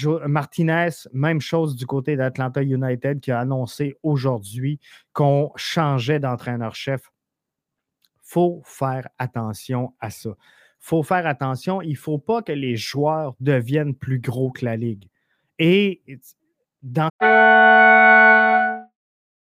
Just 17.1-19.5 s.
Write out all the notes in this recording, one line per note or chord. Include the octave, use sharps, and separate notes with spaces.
A3 F#5